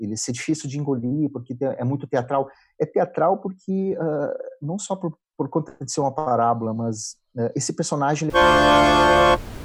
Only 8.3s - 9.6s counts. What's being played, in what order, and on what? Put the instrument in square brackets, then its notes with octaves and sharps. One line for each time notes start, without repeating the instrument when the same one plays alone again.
[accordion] D2 D4 F4 C5 C#6 G6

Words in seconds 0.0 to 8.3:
ele ser difícil de engolir, porque é muito teatral. É teatral porque, uh, não só por, por conta de ser uma parábola, mas uh, esse personagem